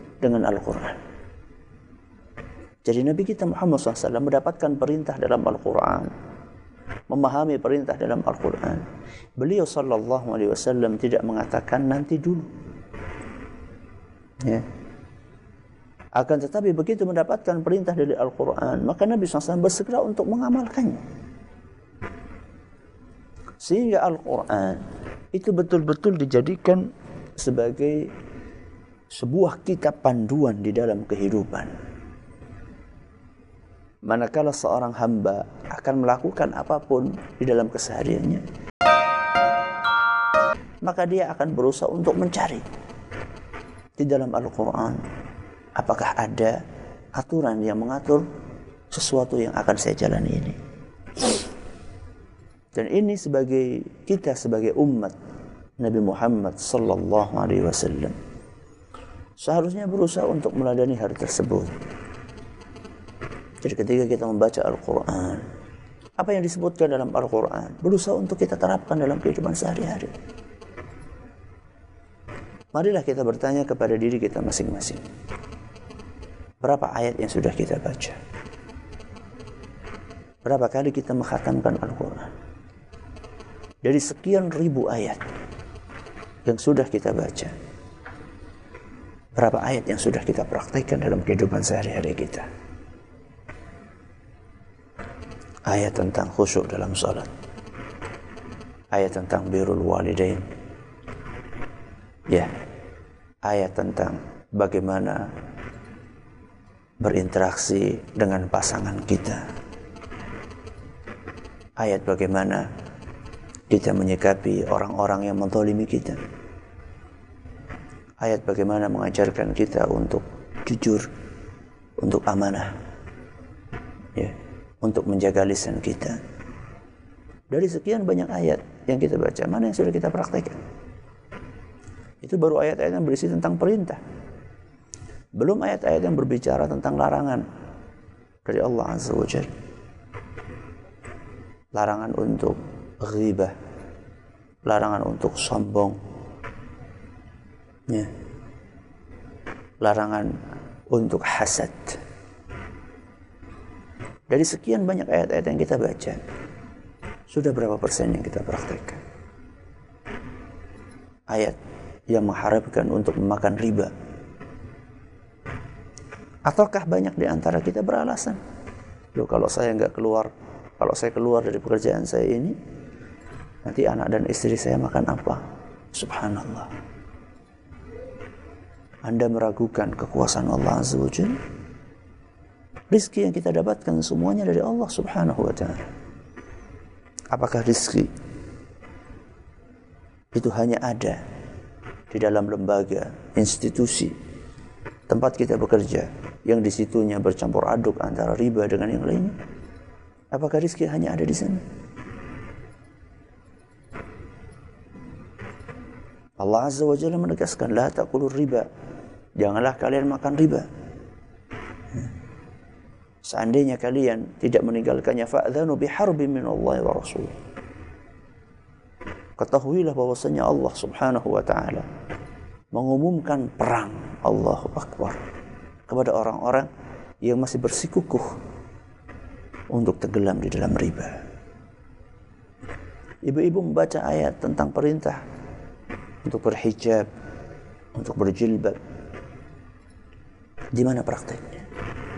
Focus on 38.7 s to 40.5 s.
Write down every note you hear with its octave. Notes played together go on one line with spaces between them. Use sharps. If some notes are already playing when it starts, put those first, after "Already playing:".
F5
D#5 A#5 D#6 G6 D7
F5
A#5 D6 F6
D#5